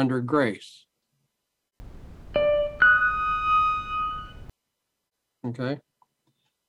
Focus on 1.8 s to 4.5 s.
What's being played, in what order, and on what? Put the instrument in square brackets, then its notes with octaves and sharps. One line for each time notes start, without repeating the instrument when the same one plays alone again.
[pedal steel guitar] D5
[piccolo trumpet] D#6 [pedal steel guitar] F#6